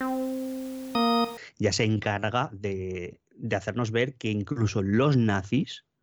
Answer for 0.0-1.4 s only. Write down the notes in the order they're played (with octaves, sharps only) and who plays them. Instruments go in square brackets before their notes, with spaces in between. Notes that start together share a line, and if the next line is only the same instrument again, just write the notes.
[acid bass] C4
[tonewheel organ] A#3 D#6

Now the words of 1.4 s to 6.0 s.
ya se encarga de, de hacernos ver que incluso los nazis